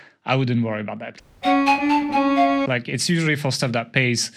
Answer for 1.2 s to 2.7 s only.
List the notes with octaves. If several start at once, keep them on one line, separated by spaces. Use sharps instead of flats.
C#4 F#5
G#5
D4
A5
C#4 G#5
F5